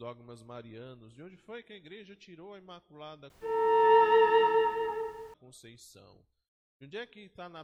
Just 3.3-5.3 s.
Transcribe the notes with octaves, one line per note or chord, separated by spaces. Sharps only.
A4 A#5